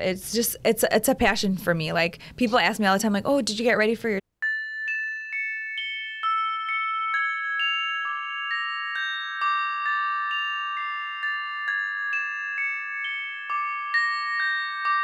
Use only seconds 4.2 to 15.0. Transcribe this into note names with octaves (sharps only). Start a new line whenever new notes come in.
A6
E7
C#7
G7
E6
C#7
G#6
F7
D6
A#6
G6
D6
A6
F7
C7
A6
G#6
E7
C#7
G7
D6
A#6
G6
D6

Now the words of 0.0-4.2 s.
It's just it's it's a passion for me. Like people ask me all the time, like, "Oh, did you get ready for your